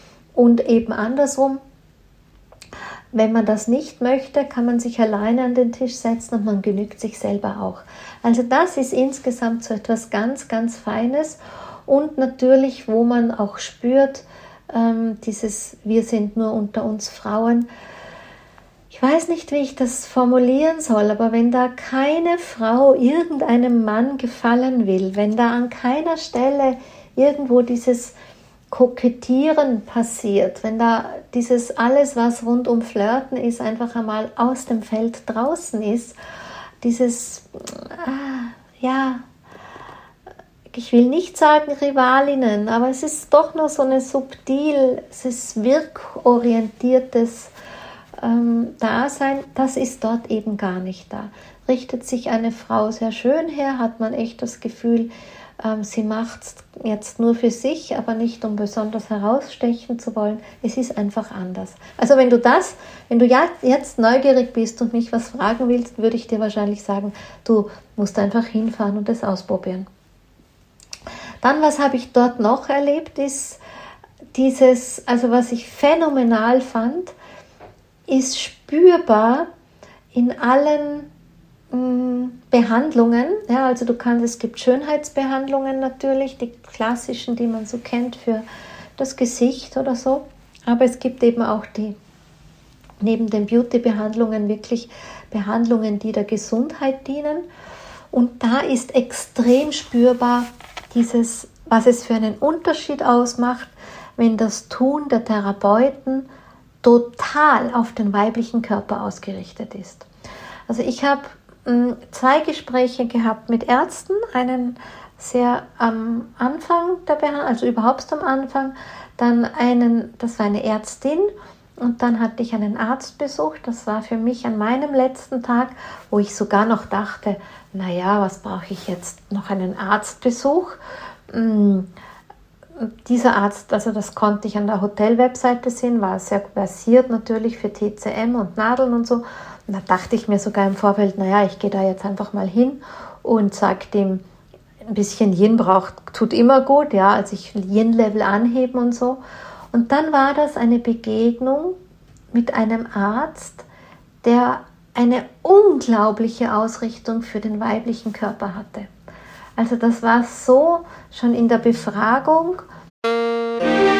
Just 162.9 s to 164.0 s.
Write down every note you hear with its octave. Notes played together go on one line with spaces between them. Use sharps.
A#3
F3 A#3 D#4 G4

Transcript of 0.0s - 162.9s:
Und eben andersrum, wenn man das nicht möchte, kann man sich alleine an den Tisch setzen und man genügt sich selber auch. Also das ist insgesamt so etwas ganz, ganz Feines und natürlich, wo man auch spürt, ähm, dieses Wir sind nur unter uns Frauen. Ich weiß nicht, wie ich das formulieren soll, aber wenn da keine Frau irgendeinem Mann gefallen will, wenn da an keiner Stelle irgendwo dieses Kokettieren passiert, wenn da dieses alles, was rund um Flirten ist, einfach einmal aus dem Feld draußen ist, dieses, ah, ja, ich will nicht sagen Rivalinnen, aber es ist doch nur so eine subtil, es ist wirkorientiertes ähm, Dasein, das ist dort eben gar nicht da. Richtet sich eine Frau sehr schön her, hat man echt das Gefühl, ähm, sie macht es jetzt nur für sich, aber nicht um besonders herausstechen zu wollen. Es ist einfach anders. Also wenn du das, wenn du jetzt neugierig bist und mich was fragen willst, würde ich dir wahrscheinlich sagen, du musst einfach hinfahren und es ausprobieren. Dann, was habe ich dort noch erlebt, ist dieses, also was ich phänomenal fand, ist spürbar in allen Mm, Behandlungen, ja, also du kannst, es gibt Schönheitsbehandlungen natürlich, die klassischen, die man so kennt für das Gesicht oder so, aber es gibt eben auch die neben den Beauty-Behandlungen wirklich Behandlungen, die der Gesundheit dienen. Und da ist extrem spürbar dieses, was es für einen Unterschied ausmacht, wenn das Tun der Therapeuten total auf den weiblichen Körper ausgerichtet ist. Also ich habe zwei Gespräche gehabt mit Ärzten, einen sehr am Anfang der Behandlung, also überhaupt am Anfang, dann einen, das war eine Ärztin und dann hatte ich einen Arzt besucht. Das war für mich an meinem letzten Tag, wo ich sogar noch dachte, naja, was brauche ich jetzt noch einen Arztbesuch? Dieser Arzt, also das konnte ich an der Hotelwebseite sehen, war sehr versiert natürlich für TCM und Nadeln und so. Und da dachte ich mir sogar im Vorfeld, naja, ich gehe da jetzt einfach mal hin und sage dem, ein bisschen Yin braucht, tut immer gut, ja, also ich will Yin-Level anheben und so. Und dann war das eine Begegnung mit einem Arzt, der eine unglaubliche Ausrichtung für den weiblichen Körper hatte. Also das war so schon in der Befragung